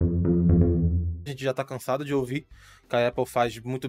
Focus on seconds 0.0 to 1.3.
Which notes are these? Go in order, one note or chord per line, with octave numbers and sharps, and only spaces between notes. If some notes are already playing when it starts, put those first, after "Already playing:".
F2
F2
F2
F2
E2
F2